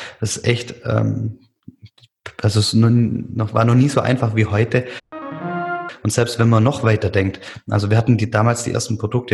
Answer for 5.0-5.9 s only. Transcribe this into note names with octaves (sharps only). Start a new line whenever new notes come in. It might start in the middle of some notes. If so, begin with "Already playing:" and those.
D#4
C#4
D#3
F3
F4